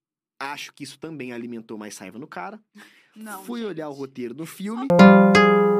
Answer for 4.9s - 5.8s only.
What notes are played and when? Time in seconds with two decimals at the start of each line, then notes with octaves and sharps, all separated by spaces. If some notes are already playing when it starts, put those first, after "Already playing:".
Already playing: F3
4.99 G3 F4
5.35 G#4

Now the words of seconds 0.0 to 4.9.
acho que isso também alimentou mais raiva no cara. Não. Fui olhar o roteiro do Só filme.